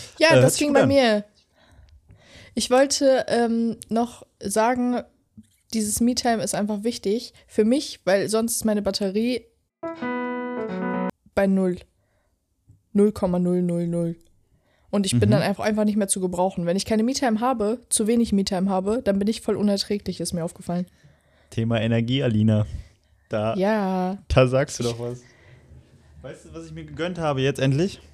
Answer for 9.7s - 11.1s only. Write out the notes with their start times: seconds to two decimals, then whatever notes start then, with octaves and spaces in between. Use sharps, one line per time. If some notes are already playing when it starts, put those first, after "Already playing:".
9.83 E4
10.02 B3
10.57 A3
10.69 F#3
10.82 B3
10.94 F#3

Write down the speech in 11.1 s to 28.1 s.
bei null. 0,000. Und ich bin Mhm. dann einfach, einfach nicht mehr zu gebrauchen. Wenn ich keine Me-Time habe, zu wenig Me-Time habe, dann bin ich voll unerträglich, ist mir aufgefallen. Thema Energie, Alina. Da, Ja. da sagst du doch was. Weißt du, was ich mir gegönnt habe jetzt endlich?